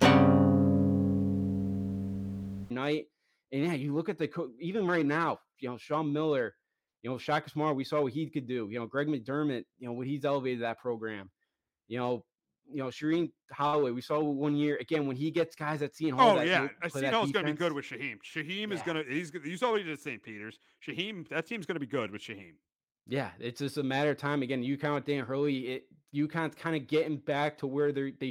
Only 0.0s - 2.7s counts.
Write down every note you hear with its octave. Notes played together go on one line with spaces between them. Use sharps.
G2 C#3 C4 A#4 D5 F#5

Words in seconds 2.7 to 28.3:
night. And yeah, you look at the co- even right now, you know, Sean Miller, you know, Shaka Smart, we saw what he could do. You know, Greg McDermott, you know, what he's elevated that program. You know, you know, Shaheen Holloway, we saw one year again when he gets guys at Seton Hall. Oh yeah, Seton Hall's going to be good with Shaheen. Shaheen yeah. is going to he's you saw what he did at St. Peter's. Shaheen, that team's going to be good with Shaheen. Yeah, it's just a matter of time. Again, UConn with Dan Hurley, it UConn's kind of getting back to where they they